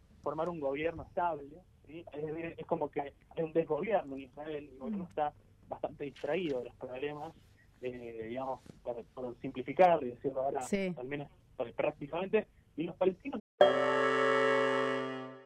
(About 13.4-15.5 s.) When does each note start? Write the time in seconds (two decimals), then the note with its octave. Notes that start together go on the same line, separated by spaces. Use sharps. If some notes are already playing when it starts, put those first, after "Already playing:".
13.61 C3 A4 C#5 D5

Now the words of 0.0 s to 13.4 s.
formar un gobierno estable. ¿Sí? Es, es, como que hay un desgobierno en Israel, el gobierno está bastante distraído de los problemas eh, digamos, por, simplificar y decirlo ahora, al menos prácticamente, y los palestinos